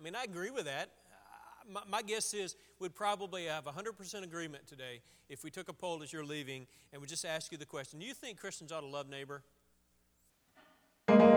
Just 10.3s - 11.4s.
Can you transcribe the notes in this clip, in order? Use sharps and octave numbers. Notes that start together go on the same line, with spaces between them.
G#3 A#3
G#3 A#3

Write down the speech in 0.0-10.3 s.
I mean, I agree with that. My, my guess is we'd probably have 100% agreement today if we took a poll as you're leaving and we just ask you the question Do you think Christians ought to love neighbor?